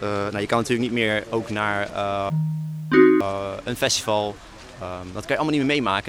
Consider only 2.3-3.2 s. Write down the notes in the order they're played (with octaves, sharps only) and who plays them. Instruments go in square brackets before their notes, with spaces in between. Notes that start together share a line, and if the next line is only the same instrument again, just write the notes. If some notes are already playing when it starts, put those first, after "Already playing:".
Already playing: [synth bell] D#3
C4 D#4 F#4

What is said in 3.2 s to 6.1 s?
een festival. Ehm, dat kan je allemaal niet meer meemaken.